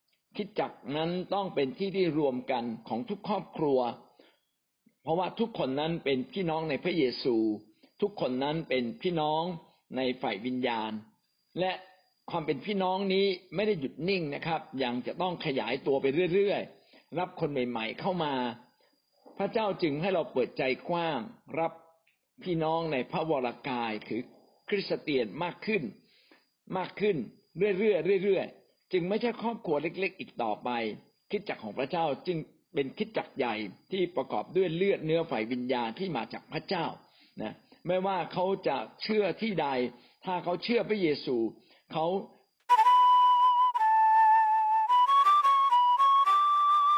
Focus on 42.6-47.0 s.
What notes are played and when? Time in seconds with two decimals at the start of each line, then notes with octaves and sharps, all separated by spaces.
42.70 B5
42.77 A5
42.85 B5
43.74 B5
43.79 A5
44.88 B5
45.07 C#6
45.25 D6
45.43 C#6
45.71 B5
45.98 C#6
46.26 D6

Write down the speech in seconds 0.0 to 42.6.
คิดจักนั้นต้องเป็นที่ที่รวมกันของทุกครอบครัวเพราะว่าทุกคนนั้นเป็นพี่น้องในพระเยซูทุกคนนั้นเป็นพี่น้องในฝ่ายวิญญาณและความเป็นพี่น้องนี้ไม่ได้หยุดนิ่งนะครับ ยังจะต้องขยายตัวไปเรื่อยๆ รับคนใหม่ ๆ เข้ามาพระเจ้าจึงให้เราเปิดใจกว้างรับพี่น้องในพระวรากายคือคริสเตียนมากขึ้นมากขึ้นเรื่อยๆเรื่อยๆจึงไม่ใช่ครอบครัวเล็ก ๆ อีกต่อไปคิดจักของพระเจ้าจึงเป็นคิดจักใหญ่ที่ประกอบด้วยเลือดเนื้อฝ่ายวิญญาณที่มาจากพระเจ้านะไม่ว่าเขาจะเชื่อที่ใดถ้าเขาเชื่อพระเยซูเขา